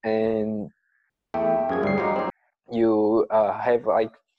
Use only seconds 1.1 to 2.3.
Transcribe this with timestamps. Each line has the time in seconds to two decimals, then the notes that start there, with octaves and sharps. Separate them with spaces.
1.34 E2 A3 E5 G5
1.69 F#2 F3 C#4 G#4 G#6
1.83 D2 G#2 G3 C7
1.98 F#3 F4 G4 D#5 A#5 D6
2.16 C4 D#4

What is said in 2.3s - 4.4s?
you uh, have like